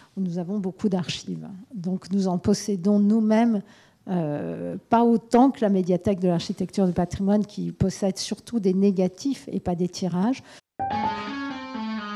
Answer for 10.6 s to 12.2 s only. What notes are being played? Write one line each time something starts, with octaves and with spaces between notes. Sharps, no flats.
G5
A3 G#5
G#3 A5
C#4
C4
A3
G#3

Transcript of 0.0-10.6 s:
nous avons beaucoup d'archives. Donc nous en possédons nous-mêmes euh, pas autant que la médiathèque de l'architecture du patrimoine qui possède surtout des négatifs et pas des tirages.